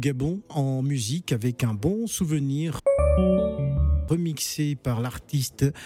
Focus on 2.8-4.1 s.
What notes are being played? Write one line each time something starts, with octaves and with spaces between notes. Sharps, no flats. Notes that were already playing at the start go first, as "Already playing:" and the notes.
C#5
D2 D5
F#3
A3
C#3
D2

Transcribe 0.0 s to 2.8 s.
Gabon en musique avec un bon souvenir